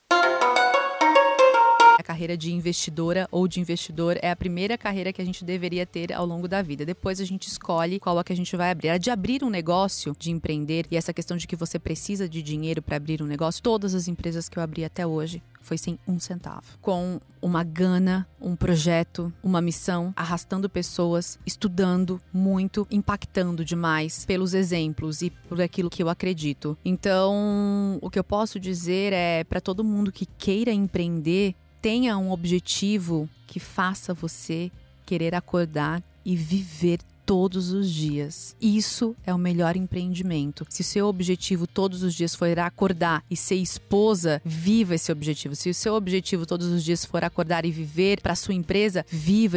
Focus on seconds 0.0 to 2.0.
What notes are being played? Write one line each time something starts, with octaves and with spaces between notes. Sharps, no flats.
F4
C3
B3
F#5
C#5
D#4
C#5
C5
A#4
A#4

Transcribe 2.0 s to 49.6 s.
A carreira de investidora ou de investidor é a primeira carreira que a gente deveria ter ao longo da vida. Depois a gente escolhe qual é que a gente vai abrir. A de abrir um negócio, de empreender, e essa questão de que você precisa de dinheiro para abrir um negócio, todas as empresas que eu abri até hoje foi sem um centavo. Com uma gana, um projeto, uma missão, arrastando pessoas, estudando muito, impactando demais pelos exemplos e por aquilo que eu acredito. Então, o que eu posso dizer é para todo mundo que queira empreender, tenha um objetivo que faça você querer acordar e viver todos os dias. Isso é o melhor empreendimento. Se o seu objetivo todos os dias for acordar e ser esposa, viva esse objetivo. Se o seu objetivo todos os dias for acordar e viver para sua empresa, viva